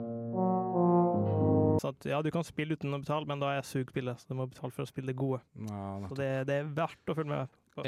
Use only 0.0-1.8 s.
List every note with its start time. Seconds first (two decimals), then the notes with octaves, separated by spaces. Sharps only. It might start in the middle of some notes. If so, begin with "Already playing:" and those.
Already playing: A#2
0.34 F#3
0.73 F3
1.14 G#2 D#3
1.40 F2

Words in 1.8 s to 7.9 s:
Så at, ja, du kan spille uten å betale, men da er jeg spillet, så du må betale for å spille det gode. Ja, så det, det er verdt å følge med på.